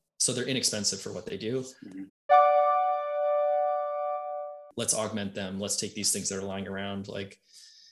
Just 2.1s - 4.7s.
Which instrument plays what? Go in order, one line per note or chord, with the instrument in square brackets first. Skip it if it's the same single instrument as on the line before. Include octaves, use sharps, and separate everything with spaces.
[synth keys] D5 F#5 D6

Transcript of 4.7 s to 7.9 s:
let's augment them let's take these things that are lying around like